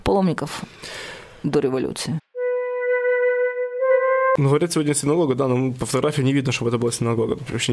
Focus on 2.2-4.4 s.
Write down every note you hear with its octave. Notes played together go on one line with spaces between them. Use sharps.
B4
C5
B4
C5